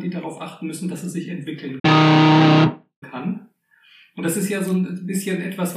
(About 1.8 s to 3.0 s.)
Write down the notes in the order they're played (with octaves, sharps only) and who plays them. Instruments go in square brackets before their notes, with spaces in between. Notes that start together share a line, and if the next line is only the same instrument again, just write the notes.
[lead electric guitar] B1 D#3